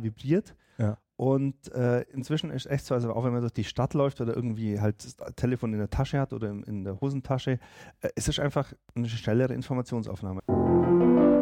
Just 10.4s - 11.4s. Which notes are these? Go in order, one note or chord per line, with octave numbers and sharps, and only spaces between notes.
F1
F3
F3
B3
D4